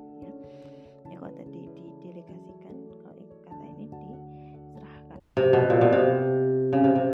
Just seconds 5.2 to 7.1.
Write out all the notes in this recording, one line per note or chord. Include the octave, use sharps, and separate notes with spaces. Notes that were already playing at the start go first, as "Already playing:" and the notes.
C3
B2
A#2
B2
C3
C#3
C3
C3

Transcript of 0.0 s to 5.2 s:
ya. Ya kalau tadi didelegasikan kalau kata ini diserahkan